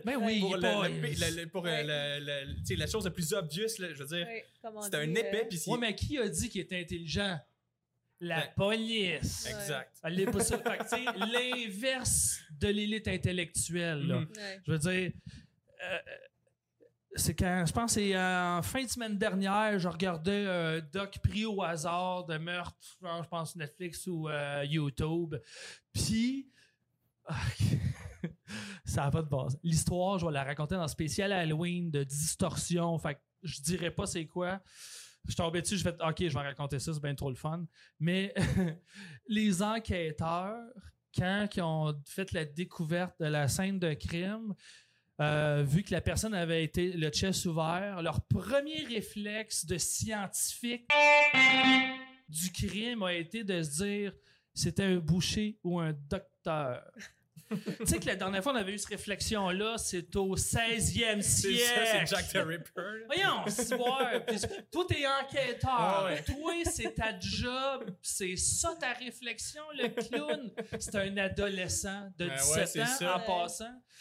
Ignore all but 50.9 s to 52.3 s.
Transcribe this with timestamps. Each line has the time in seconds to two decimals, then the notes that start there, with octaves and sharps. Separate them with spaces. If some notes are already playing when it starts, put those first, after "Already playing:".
Already playing: D4
51.35 C4
51.50 C4
51.64 C4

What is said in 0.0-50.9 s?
Ben oui, pour, la chose la plus obvious, là, je veux dire. On C'était un épais, euh, Ouais, mais qui a dit qu'il était intelligent? La Ouais. police. Exact. Elle l'est pas ça. Fait que, tu sais, l'inverse de l'élite intellectuelle, là. Mhm. ouais. Je veux dire, euh, c'est quand, je pense, c'est en fin de semaine dernière, je regardais un doc pris au hasard de meurtre, je pense Netflix ou euh, YouTube. Puis, ça n'a pas de base. L'histoire, je vais la raconter dans spécial Halloween de distorsion. Fait que je dirais pas c'est quoi. Je tombé dessus, je fais OK, je vais raconter ça, c'est bien trop le fun. Mais les enquêteurs, quand ils ont fait la découverte de la scène de crime, euh, vu que la personne avait été le chest ouvert, leur premier réflexe de scientifique